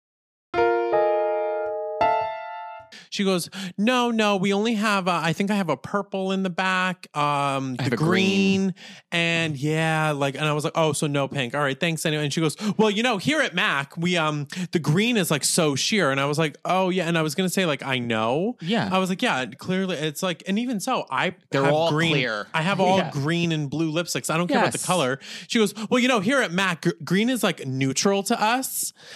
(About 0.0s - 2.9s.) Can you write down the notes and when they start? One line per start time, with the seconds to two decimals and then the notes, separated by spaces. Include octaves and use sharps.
0.54 F4 A#4
0.92 A4 D#5 G#5
2.01 E5 F5 A5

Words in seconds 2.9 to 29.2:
She goes, "No, no, we only have. Uh, I think I have a purple in the back, um, the have a green, green. and yeah, like." And I was like, "Oh, so no pink. All right, thanks anyway." And she goes, "Well, you know, here at Mac, we um, the green is like so sheer," and I was like, "Oh yeah," and I was gonna say like, "I know." Yeah. I was like, "Yeah, clearly, it's like," and even so, I They're have all green. clear. I have all Yeah. green and blue lipsticks. I don't care about the color. She goes, Well, you know, here at MAC, green is like neutral to us.